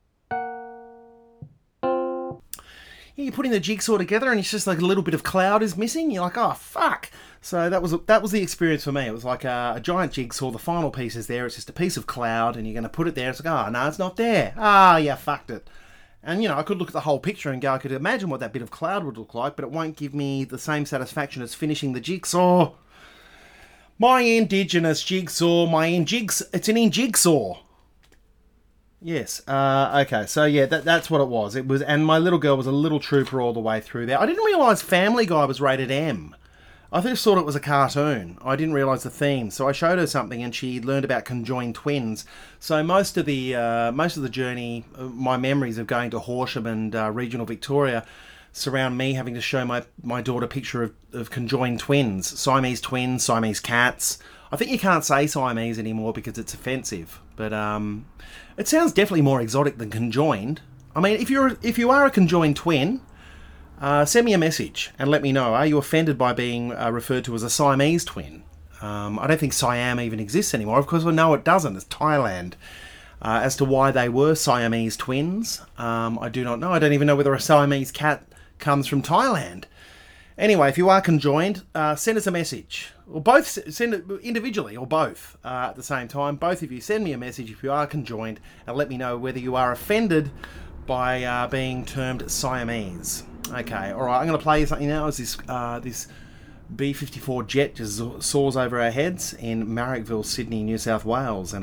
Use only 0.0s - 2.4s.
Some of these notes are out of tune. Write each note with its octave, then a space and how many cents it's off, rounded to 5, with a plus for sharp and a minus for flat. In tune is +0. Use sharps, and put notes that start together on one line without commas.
A#3 -10 F#5 +0
C4 +0 F4 +0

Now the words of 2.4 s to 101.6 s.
You're putting the jigsaw together, and it's just like a little bit of cloud is missing. You're like, oh fuck. So that was that was the experience for me. It was like a, a, giant jigsaw. The final piece is there. It's just a piece of cloud, and you're going to put it there. It's like, oh no, it's not there. Ah, yeah, fucked it. And you know, I could look at the whole picture and go, I could imagine what that bit of cloud would look like, but it won't give me the same satisfaction as finishing the jigsaw. My indigenous jigsaw, my in jigs, it's an in jigsaw. Yes. Uh, okay. So yeah, that, that's what it was. It was, and my little girl was a little trooper all the way through there. I didn't realise Family Guy was rated M. I just thought it was a cartoon. I didn't realise the theme, so I showed her something, and she learned about conjoined twins. So most of the uh, most of the journey, uh, my memories of going to Horsham and uh, regional Victoria, surround me having to show my my daughter picture of, of conjoined twins, Siamese twins, Siamese cats. I think you can't say Siamese anymore because it's offensive, but um, it sounds definitely more exotic than conjoined. I mean, if you're if you are a conjoined twin uh, send me a message and let me know. Are you offended by being uh, referred to as a Siamese twin? Um, I don't think Siam even exists anymore. Of course, we know it doesn't. It's Thailand. Uh, as to why they were Siamese twins, um, I do not know. I don't even know whether a Siamese cat comes from Thailand. Anyway, if you are conjoined, uh, send us a message. Or both, send it individually or both uh, at the same time. Both of you send me a message if you are conjoined and let me know whether you are offended by uh, being termed Siamese. Okay, all right. I'm going to play you something now. as this uh, this B 54 jet just soars over our heads in Marrickville, Sydney, New South Wales, and